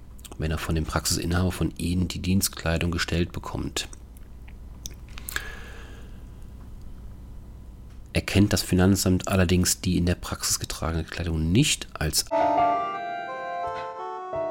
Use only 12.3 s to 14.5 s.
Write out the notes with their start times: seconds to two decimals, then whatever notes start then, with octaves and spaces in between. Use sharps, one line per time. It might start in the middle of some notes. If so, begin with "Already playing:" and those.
Already playing: D4 D#4 E5
12.40 F5
12.57 G4 F5
12.93 G5
13.28 C5
13.63 A4
13.98 F#4
14.33 D#4 E5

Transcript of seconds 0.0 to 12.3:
wenn er von dem Praxisinhaber von Ihnen die Dienstkleidung gestellt bekommt. Erkennt das Finanzamt allerdings die in der Praxis getragene Kleidung nicht als